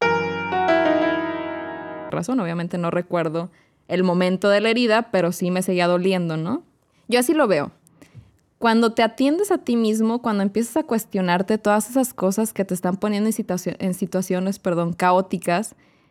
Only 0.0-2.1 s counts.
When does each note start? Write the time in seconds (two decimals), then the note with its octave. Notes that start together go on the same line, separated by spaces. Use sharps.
0.01 F#2 E3 A#4
0.52 F#4
0.68 E4
0.85 D#4
1.02 E4